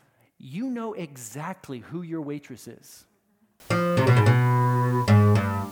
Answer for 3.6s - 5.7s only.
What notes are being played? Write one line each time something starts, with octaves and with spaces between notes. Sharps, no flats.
F3
C3
B2
G#2
B2
G#2
G2